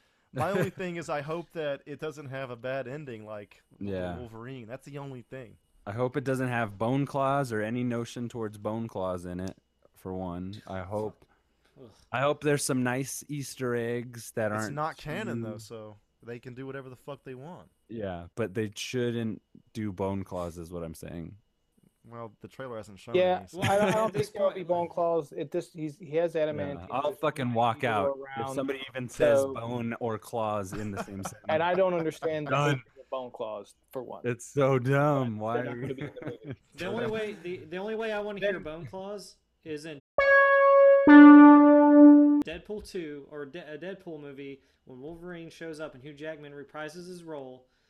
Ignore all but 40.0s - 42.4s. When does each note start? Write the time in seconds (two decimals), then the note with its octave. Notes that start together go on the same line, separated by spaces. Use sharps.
40.18 C#5
41.07 D4